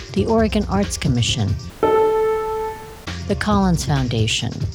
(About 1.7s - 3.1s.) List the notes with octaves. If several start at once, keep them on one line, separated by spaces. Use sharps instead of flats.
A4